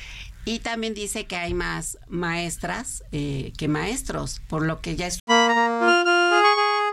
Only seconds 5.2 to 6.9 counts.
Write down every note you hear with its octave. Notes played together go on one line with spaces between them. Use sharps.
A#3 B5
A#5
A#3
F4
F6
F4 F6
G#4
C#6
G#4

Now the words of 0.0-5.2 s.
Y también dice que hay más maestras eh, que maestros, por lo que ya es